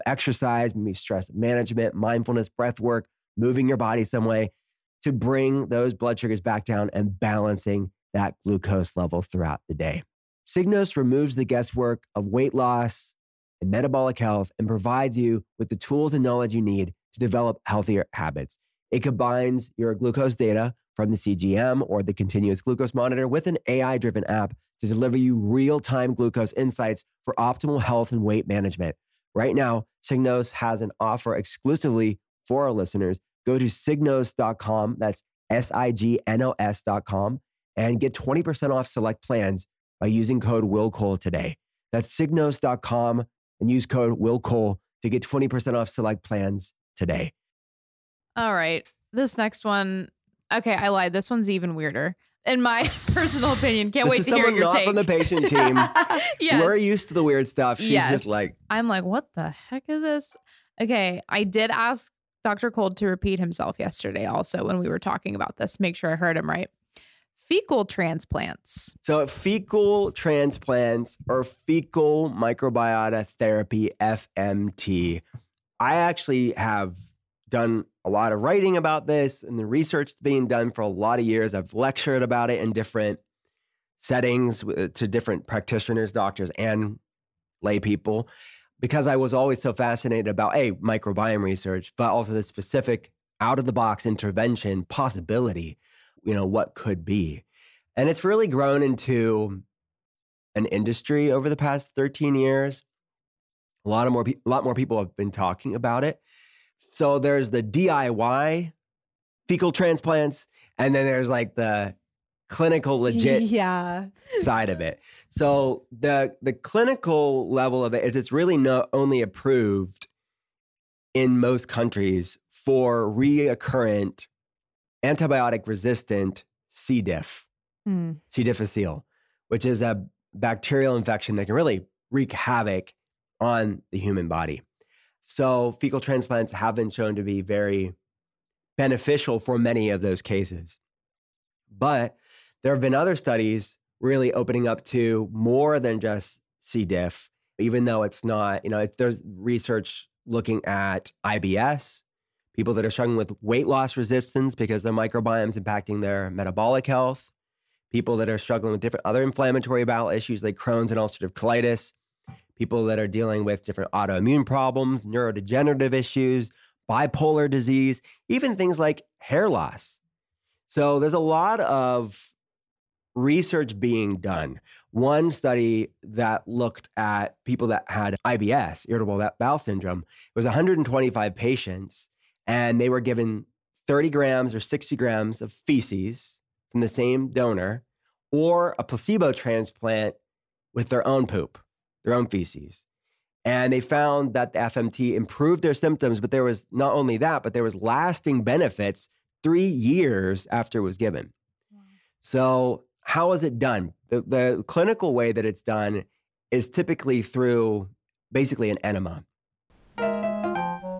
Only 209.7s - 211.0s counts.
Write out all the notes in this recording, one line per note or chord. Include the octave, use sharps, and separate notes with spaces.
G#3 A#4 E5
E5
F4
F3 G5
F#3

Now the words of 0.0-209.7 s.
exercise, maybe stress management, mindfulness, breath work, moving your body some way to bring those blood sugars back down and balancing that glucose level throughout the day. Signos removes the guesswork of weight loss and metabolic health and provides you with the tools and knowledge you need to develop healthier habits. It combines your glucose data from the CGM or the continuous glucose monitor with an AI driven app to deliver you real time glucose insights for optimal health and weight management. Right now, Signos has an offer exclusively for our listeners. Go to signos.com, that's S I G N O S.com, and get 20% off select plans by using code WillCole today. That's signos.com and use code WillCole to get 20% off select plans today. All right. This next one, okay, I lied. This one's even weirder. In my personal opinion, can't this wait to hear someone your not take. from the patient team. yes. We're used to the weird stuff. She's yes. just like, I'm like, what the heck is this? Okay, I did ask Dr. Cole to repeat himself yesterday also when we were talking about this. Make sure I heard him right. Fecal transplants. So, fecal transplants or fecal microbiota therapy, FMT. I actually have done a lot of writing about this and the research that's being done for a lot of years. I've lectured about it in different settings uh, to different practitioners, doctors, and lay people because I was always so fascinated about a microbiome research, but also the specific out of the box intervention possibility, you know, what could be. And it's really grown into an industry over the past 13 years. A lot of more, a lot more people have been talking about it. So there's the DIY fecal transplants, and then there's like the clinical legit Yeah. side of it. So the the clinical level of it is it's really not only approved in most countries for reoccurrent antibiotic resistant C. diff, Hmm. C. difficile, which is a bacterial infection that can really wreak havoc on the human body. So fecal transplants have been shown to be very beneficial for many of those cases. But there have been other studies really opening up to more than just C. diff, even though it's not, you know, there's research looking at IBS, people that are struggling with weight loss resistance because their microbiome is impacting their metabolic health, people that are struggling with different other inflammatory bowel issues like Crohn's and ulcerative colitis, people that are dealing with different autoimmune problems, neurodegenerative issues, bipolar disease, even things like hair loss. So there's a lot of research being done. One study that looked at people that had IBS, irritable bowel syndrome, it was 125 patients, and they were given 30 grams or 60 grams of feces from the same donor or a placebo transplant with their own poop, their own feces. And they found that the FMT improved their symptoms, but there was not only that, but there was lasting benefits three years after it was given. So, how is it done? The, the clinical way that it's done is typically through basically an enema,